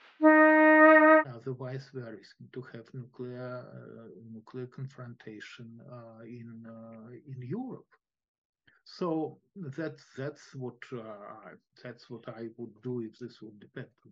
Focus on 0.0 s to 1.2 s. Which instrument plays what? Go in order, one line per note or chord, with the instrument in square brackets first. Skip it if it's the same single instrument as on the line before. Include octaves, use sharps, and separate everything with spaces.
[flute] D#4